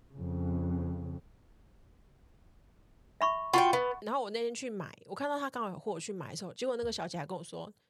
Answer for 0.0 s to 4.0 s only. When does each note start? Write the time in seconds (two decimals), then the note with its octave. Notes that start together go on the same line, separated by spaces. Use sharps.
0.12 F2 C#3
3.21 E5 B5 C#6
3.53 F4 F#4 F#5 G5 B5 C#6
3.73 B3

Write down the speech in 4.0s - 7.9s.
然后我那天去买，我看到他刚好有货，我去买的时候，结果那个小姐还跟我说